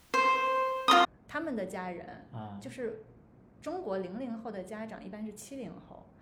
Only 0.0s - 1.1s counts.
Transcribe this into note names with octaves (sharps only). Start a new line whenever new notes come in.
C5
F4 A#4 C6 D#6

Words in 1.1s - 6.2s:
他们的家人，就是。中国零零后的家长一般是七零后，